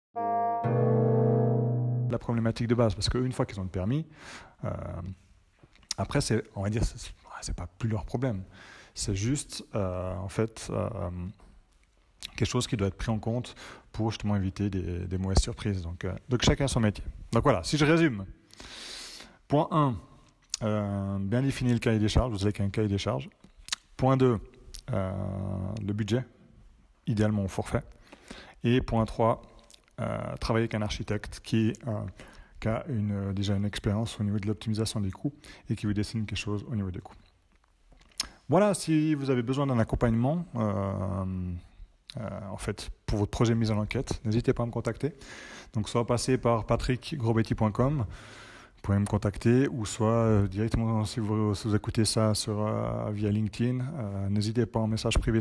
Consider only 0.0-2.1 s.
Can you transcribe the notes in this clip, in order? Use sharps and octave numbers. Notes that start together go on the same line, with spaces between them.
G#2 A#3
G2 B2 D#3 A3